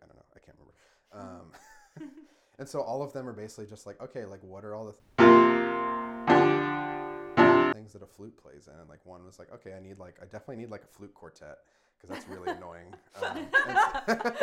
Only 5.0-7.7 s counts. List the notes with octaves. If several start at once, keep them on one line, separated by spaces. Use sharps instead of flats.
C3 F3 A#3 F4
D3 F3 D4 G4
C3 F3 D4